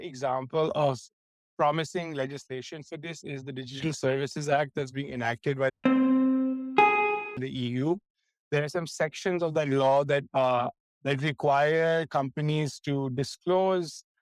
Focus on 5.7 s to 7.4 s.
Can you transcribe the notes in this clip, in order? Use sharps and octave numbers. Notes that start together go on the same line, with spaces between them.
C4
G#4